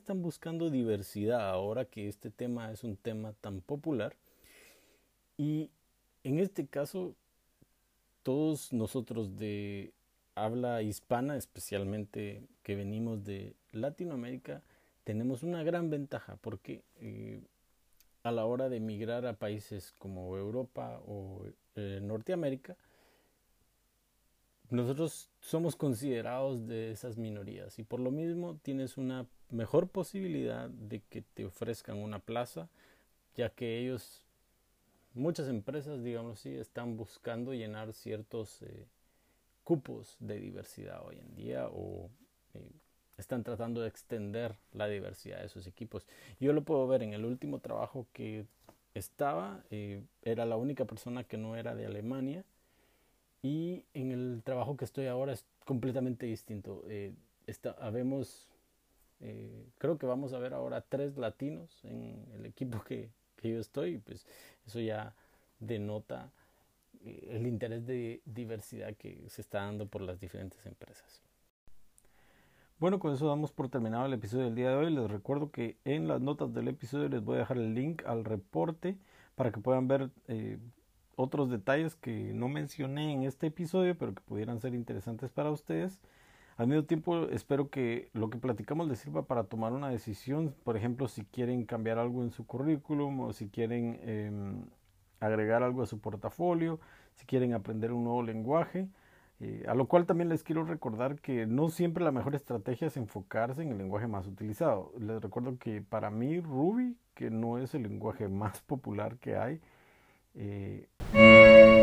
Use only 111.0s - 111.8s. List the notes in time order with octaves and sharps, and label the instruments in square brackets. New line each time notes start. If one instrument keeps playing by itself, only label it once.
[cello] A2 C#5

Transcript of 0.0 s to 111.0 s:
están buscando diversidad ahora que este tema es un tema tan popular. Y en este caso todos nosotros de habla hispana, especialmente que venimos de Latinoamérica, tenemos una gran ventaja porque eh, a la hora de emigrar a países como Europa o eh, Norteamérica, nosotros somos considerados de esas minorías y por lo mismo tienes una mejor posibilidad de que te ofrezcan una plaza, ya que ellos muchas empresas, digamos así, están buscando llenar ciertos eh, cupos de diversidad hoy en día o eh, están tratando de extender la diversidad de sus equipos. Yo lo puedo ver en el último trabajo que estaba, eh, era la única persona que no era de Alemania y en el trabajo que estoy ahora es completamente distinto. Está, habemos, creo que vamos a ver ahora tres latinos en el equipo que, que yo estoy, pues eso ya denota eh, el interés de diversidad que se está dando por las diferentes empresas. Bueno, con eso damos por terminado el episodio del día de hoy. Les recuerdo que en las notas del episodio les voy a dejar el link al reporte para que puedan ver eh, otros detalles que no mencioné en este episodio, pero que pudieran ser interesantes para ustedes. Al mismo tiempo, espero que lo que platicamos les sirva para tomar una decisión, por ejemplo, si quieren cambiar algo en su currículum o si quieren em, agregar algo a su portafolio, si quieren aprender un nuevo lenguaje. Eh, a lo cual también les quiero recordar que no siempre la mejor estrategia es enfocarse en el lenguaje más utilizado. Les recuerdo que para mí Ruby, que no es el lenguaje más popular que hay, eh,